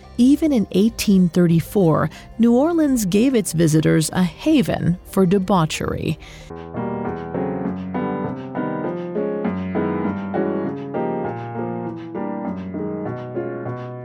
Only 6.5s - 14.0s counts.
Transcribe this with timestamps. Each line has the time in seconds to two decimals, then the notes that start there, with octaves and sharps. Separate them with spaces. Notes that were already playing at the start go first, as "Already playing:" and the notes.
Already playing: E2
6.74 B2 G3 A#3
7.05 E2
7.34 C#3 F#3 A3 C4
7.65 F#2
7.94 D3 G3 B3
8.24 C3
8.55 D#3 G3 B3
8.84 F3
9.15 G#3 C#4
9.45 F#2
9.75 D#3 G#3 B3 E4
10.04 G2
10.34 E3 G#3 C#4 F#4
10.64 C#3
10.94 F3 A#3 D#4 G4
11.24 A#2
11.55 F3 A#3
11.85 E3
12.15 G3 A#3 D4 G4
12.45 F#2
12.74 D#3 G#3
13.05 B2
13.34 G#3 C#4 F4
13.65 B2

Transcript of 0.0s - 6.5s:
Even in 1834, New Orleans gave its visitors a haven for debauchery.